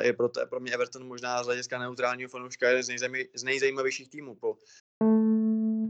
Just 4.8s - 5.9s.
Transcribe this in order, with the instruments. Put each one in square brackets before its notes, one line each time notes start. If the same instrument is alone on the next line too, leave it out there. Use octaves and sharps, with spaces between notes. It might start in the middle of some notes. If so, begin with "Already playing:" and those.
[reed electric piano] A3